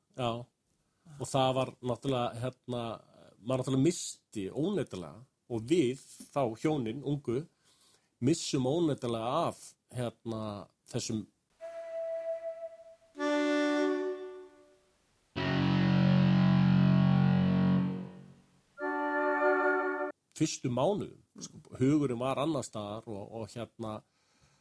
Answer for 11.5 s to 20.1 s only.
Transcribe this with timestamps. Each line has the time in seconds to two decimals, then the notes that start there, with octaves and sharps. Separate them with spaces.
11.61 E5
13.17 D4 F#4
15.37 C#3 F#3
18.79 D4 F#4 D5 F6